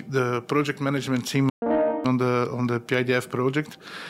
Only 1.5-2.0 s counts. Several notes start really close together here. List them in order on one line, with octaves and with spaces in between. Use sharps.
A#3 D4 D#4